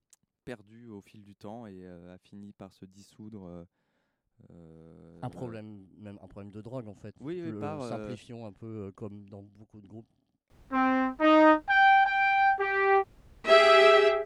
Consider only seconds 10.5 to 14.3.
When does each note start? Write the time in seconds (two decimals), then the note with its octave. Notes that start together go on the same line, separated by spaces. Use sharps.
10.72 C4
11.20 D#4
11.68 G5
12.05 G5
12.59 G4
13.49 G4 G#4 E5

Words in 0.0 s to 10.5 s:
perdu au fil du temps et euh, a fini par se dissoudre. euh, euh, Un problème, même un problème de drogue en fait. Oui, Le- par, euh, simplifions un peu euh, comme dans beaucoup de groupes.